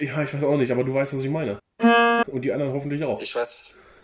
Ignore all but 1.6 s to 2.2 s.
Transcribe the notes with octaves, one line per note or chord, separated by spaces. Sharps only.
A#3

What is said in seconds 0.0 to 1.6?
Ja, ich weiß auch nicht, aber du weißt, was ich meine.